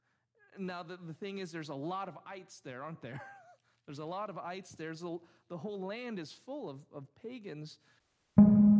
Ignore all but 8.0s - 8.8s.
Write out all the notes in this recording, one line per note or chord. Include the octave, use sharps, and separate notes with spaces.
G#3